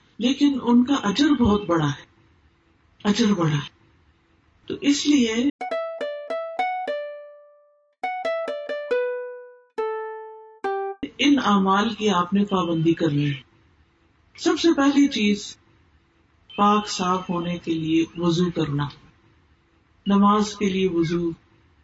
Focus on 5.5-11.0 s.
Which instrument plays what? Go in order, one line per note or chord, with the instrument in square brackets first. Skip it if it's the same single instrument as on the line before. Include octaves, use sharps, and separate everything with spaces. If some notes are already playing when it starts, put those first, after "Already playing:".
[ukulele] F#5
E5
D5
E5
F#5
D5
F#5
E5
D5
D5
B4
A4
G4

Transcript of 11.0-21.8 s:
ان اعمال کی آپ نے پابندی کرنی ہے سب سے پہلی چیز، پاک صاف ہونے کے لیے وضو کرنا۔ نماز کے لیے وضو۔